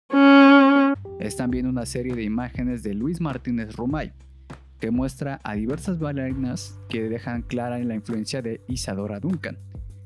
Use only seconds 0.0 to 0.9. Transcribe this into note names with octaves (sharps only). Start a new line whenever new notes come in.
C#4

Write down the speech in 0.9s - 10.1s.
es también una serie de imágenes de Luis Martínez Romay, que muestra a diversas bailarinas que dejan clara la influencia de Isadora Duncan.